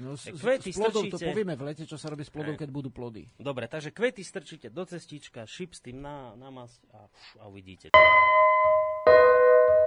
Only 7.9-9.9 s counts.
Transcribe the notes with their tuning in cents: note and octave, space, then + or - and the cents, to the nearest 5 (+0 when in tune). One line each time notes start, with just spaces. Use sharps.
D#5 +0 C6 -45
B4 +15 D#5 +0 C6 +0